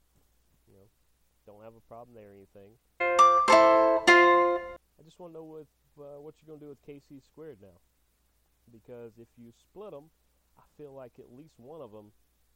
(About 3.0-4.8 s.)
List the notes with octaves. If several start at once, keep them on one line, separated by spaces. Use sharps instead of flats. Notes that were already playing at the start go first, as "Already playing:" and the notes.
Already playing: F4 C5
D6
E4 A4 C5
F4 C5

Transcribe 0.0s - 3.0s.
You know, don't have a problem there or anything.